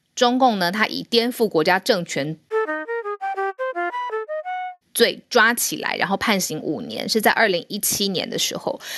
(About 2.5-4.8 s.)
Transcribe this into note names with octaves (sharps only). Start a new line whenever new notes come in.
A4
D#4
A#4
G#4
G5
G4
C5
F4
B5
A4
D#5
F#5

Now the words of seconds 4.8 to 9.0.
罪抓起来，然后判刑五年，是在二零一七年的时候。